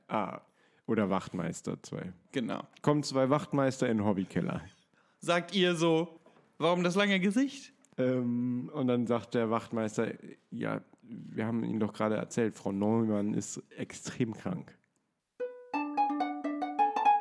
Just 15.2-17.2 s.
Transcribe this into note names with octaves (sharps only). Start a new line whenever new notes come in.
B4
D4 A5
G#5
D4
F#5
D4 E5
F#5
A4 G#5
A5
G#5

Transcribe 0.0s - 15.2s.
Ah, oder Wachtmeister zwei. Genau. Kommen zwei Wachtmeister in den Hobbykeller. Sagt ihr so, warum das lange Gesicht? Ähm, und dann sagt der Wachtmeister, ja, wir haben Ihnen doch gerade erzählt, Frau Neumann ist extrem krank.